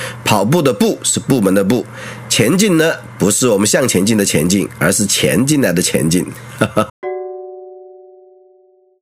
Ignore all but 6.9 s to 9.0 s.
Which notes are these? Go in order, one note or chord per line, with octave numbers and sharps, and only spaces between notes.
F#4 G4 D5 F#5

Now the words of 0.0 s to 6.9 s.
跑步的步是部门的步，前进呢不是我们向前进的前进，而是前进来的前进。